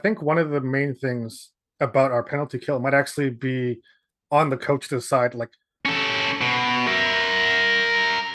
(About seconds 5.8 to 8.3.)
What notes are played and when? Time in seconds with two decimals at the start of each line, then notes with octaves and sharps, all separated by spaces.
5.86 C#4 A4
6.41 B2
6.87 A#4 E5